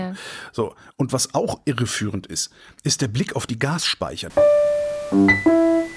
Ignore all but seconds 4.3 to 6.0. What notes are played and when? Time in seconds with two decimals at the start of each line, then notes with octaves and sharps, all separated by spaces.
4.37 D5
5.12 G2
5.28 B6
5.46 E4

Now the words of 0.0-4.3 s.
Ja. So. Und was auch irreführend ist, ist der Blick auf die Gasspeicher.